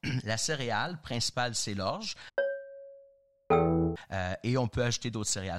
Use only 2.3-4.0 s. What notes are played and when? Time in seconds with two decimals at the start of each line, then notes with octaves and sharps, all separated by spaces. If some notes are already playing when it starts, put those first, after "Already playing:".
2.38 C#5
3.50 E2 A4 G5 E6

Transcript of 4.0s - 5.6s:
euh, et on peut ajouter d'autres céréales.